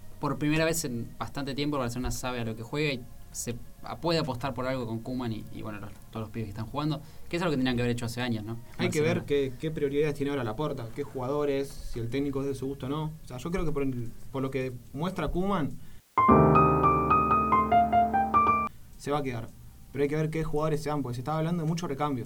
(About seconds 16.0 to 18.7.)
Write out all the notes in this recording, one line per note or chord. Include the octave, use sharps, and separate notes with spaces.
C6
D2 C3 D#3 A3 D6
D#6
D6
D#6
D#6
C6
F5
F5
G5
D6
D6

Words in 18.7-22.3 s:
se va a quedar. Pero hay que ver qué jugadores se van, porque se estaba hablando de mucho recambio.